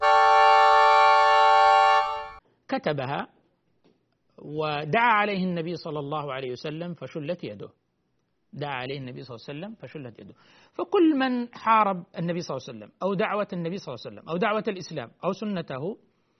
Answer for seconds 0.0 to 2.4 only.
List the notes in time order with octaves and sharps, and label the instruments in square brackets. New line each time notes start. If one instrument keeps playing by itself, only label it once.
[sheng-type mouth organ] A4 D5 G5 C#6 D6 F6